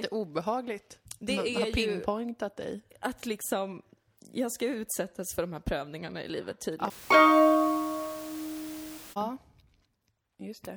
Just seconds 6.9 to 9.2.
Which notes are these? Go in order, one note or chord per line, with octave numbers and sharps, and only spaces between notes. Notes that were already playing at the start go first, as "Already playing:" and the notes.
D#4 F5 C#6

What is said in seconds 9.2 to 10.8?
Ja. Just det.